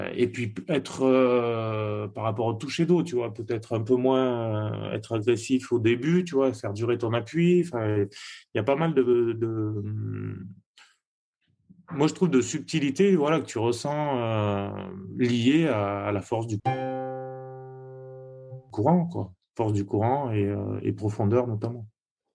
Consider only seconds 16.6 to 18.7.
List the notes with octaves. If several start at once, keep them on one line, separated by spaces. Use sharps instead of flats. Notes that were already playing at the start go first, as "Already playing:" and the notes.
C3 G5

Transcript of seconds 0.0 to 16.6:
et puis être euh, par rapport au toucher d'eau, tu vois, peut-être un peu moins être agressif au début, tu vois, faire durer ton appui. Enfin, il y a pas mal de, de, moi je trouve de subtilité, voilà, que tu ressens euh, liées à, la force du